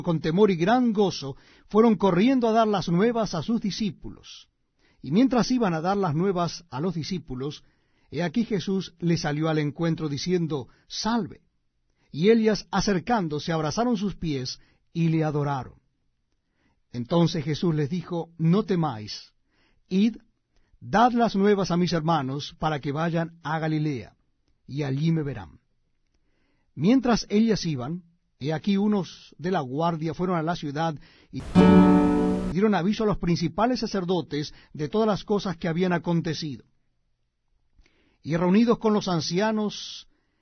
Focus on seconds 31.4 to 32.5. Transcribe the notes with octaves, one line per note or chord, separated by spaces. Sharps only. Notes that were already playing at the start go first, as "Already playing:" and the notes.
F#3 B3 D4 F#4 A4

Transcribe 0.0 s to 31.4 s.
con temor y gran gozo, fueron corriendo a dar las nuevas a sus discípulos. Y mientras iban a dar las nuevas a los discípulos, He aquí Jesús le salió al encuentro diciendo, Salve. Y ellas acercándose abrazaron sus pies y le adoraron. Entonces Jesús les dijo, No temáis, id, dad las nuevas a mis hermanos para que vayan a Galilea, y allí me verán. Mientras ellas iban, he aquí unos de la guardia fueron a la ciudad y